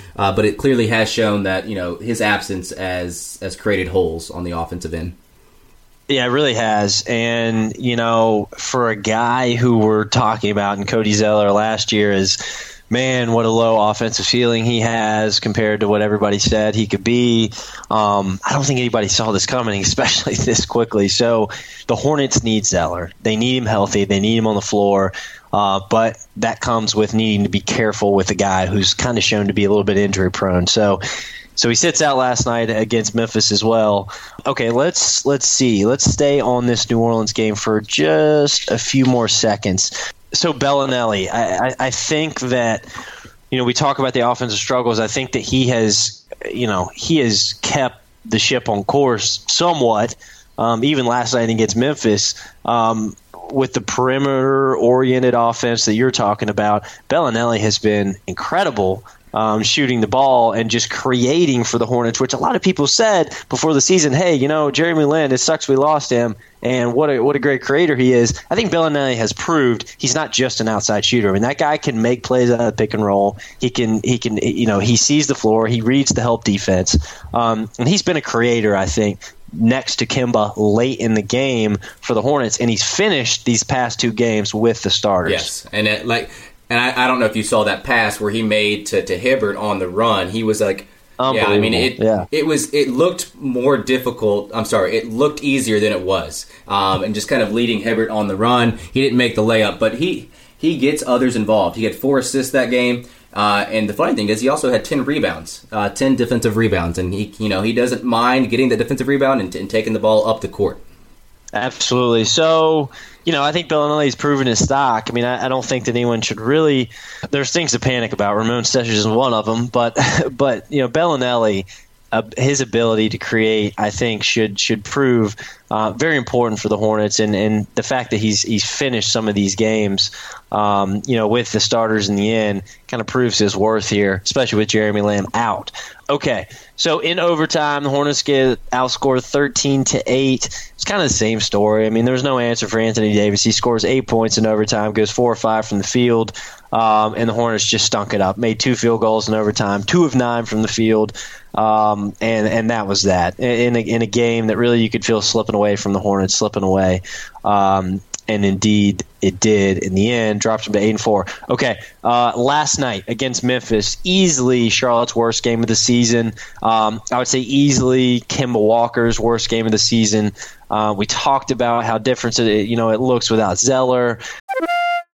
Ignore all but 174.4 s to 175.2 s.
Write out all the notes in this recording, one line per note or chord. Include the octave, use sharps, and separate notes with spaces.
G5
C5
E4
F5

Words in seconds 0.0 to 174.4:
Uh, but it clearly has shown that you know his absence has has created holes on the offensive end. Yeah, it really has. And, you know, for a guy who we're talking about in Cody Zeller last year is, man, what a low offensive ceiling he has compared to what everybody said he could be. Um, I don't think anybody saw this coming, especially this quickly. So the Hornets need Zeller. They need him healthy, they need him on the floor. Uh, but that comes with needing to be careful with a guy who's kind of shown to be a little bit injury prone. So so he sits out last night against Memphis as well. Okay, let's let's see. Let's stay on this New Orleans game for just a few more seconds. So Belinelli, I, I, I think that you know we talk about the offensive struggles. I think that he has you know he has kept the ship on course somewhat. Um, even last night against Memphis, um, with the perimeter oriented offense that you're talking about, Belinelli has been incredible um, shooting the ball and just creating for the Hornets, which a lot of people said before the season, hey, you know, Jeremy Lin, it sucks we lost him, and what a, what a great creator he is. I think Belinelli has proved he's not just an outside shooter. I mean, that guy can make plays out of pick and roll. He can, he can, you know, he sees the floor, he reads the help defense, um, and he's been a creator, I think, next to Kemba late in the game for the Hornets, and he's finished these past two games with the starters. Yes, and it, like and I, I, don't know if you saw that pass where he made to, to Hibbert on the run. He was like, yeah, I mean, it yeah. it was it looked more difficult. I'm sorry, it looked easier than it was, um, and just kind of leading Hibbert on the run. He didn't make the layup, but he he gets others involved. He had four assists that game. Uh, and the funny thing is, he also had ten rebounds, uh, ten defensive rebounds, and he, you know, he doesn't mind getting the defensive rebound and, and taking the ball up the court. Absolutely. So, you know, I think Belinelli's proven his stock. I mean, I, I, don't think that anyone should really. There's things to panic about. Ramon Sessions is one of them, but but you know, Belinelli, uh, his ability to create, I think, should should prove uh, very important for the Hornets, and, and the fact that he's he's finished some of these games, um, you know, with the starters in the end, kind of proves his worth here, especially with Jeremy Lamb out. Okay, so in overtime, the Hornets get outscored thirteen to eight. It's kind of the same story. I mean, there was no answer for Anthony Davis. He scores eight points in overtime, goes four or five from the field, um, and the Hornets just stunk it up. Made two field goals in overtime, two of nine from the field, um, and and that was that in a, in a game that really you could feel slipping away from the Hornets, slipping away. Um, and indeed it did in the end. Dropped them to eight and four. Okay, uh, last night against Memphis, easily Charlotte's worst game of the season. Um, I would say easily Kemba Walker's worst game of the season. Uh, we talked about how different it, you know it looks without Zeller.